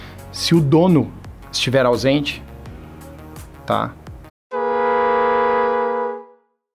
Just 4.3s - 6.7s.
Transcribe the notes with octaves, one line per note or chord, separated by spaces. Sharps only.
A#3 G#4 B4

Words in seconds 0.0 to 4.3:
Se o dono estiver ausente, tá?